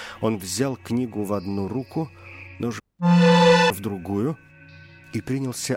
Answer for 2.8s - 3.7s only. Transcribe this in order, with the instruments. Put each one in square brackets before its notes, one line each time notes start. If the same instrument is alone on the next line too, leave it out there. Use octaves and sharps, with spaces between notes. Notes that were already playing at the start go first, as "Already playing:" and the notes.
[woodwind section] F3 [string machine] B4 A5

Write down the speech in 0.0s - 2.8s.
он взял книгу в одну руку, нож